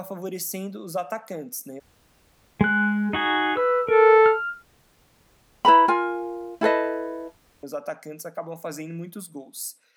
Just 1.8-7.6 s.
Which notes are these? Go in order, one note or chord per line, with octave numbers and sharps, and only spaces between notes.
G#3 F#6
D#4 F#4 G#4
B4 E6
A4 A#4
F6
E4 B4 A#5 B5
F4 A#4 G#5
E4 A4 B4 D#5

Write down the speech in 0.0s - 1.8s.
favorecendo os atacantes, né?